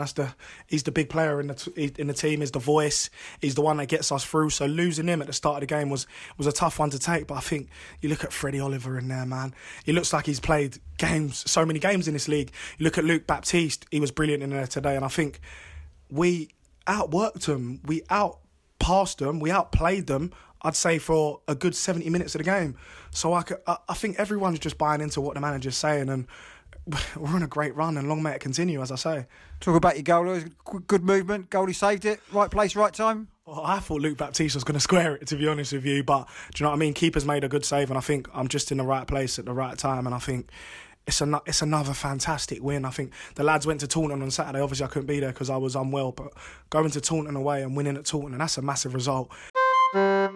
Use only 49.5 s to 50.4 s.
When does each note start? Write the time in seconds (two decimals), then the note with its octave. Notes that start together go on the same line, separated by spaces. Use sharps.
49.56 C5
49.73 C6
49.94 G3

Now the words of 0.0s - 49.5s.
That's the he's the big player in the t- in the team. He's the voice. He's the one that gets us through. So losing him at the start of the game was was a tough one to take. But I think you look at Freddie Oliver in there, man. He looks like he's played games, so many games in this league. You look at Luke Baptiste. He was brilliant in there today, and I think we outworked him. We outpassed them. We outplayed them. I'd say for a good 70 minutes of the game. So I, could, I, I think everyone's just buying into what the manager's saying and we're on a great run and long may it continue, as I say. Talk about your goal. Good movement. Goalie saved it. Right place, right time. Well, I thought Luke Baptiste was going to square it, to be honest with you. But do you know what I mean? Keeper's made a good save, and I think I'm just in the right place at the right time. And I think it's an, it's another fantastic win. I think the lads went to Taunton on Saturday. Obviously, I couldn't be there because I was unwell, but going to Taunton away and winning at Taunton, that's a massive result.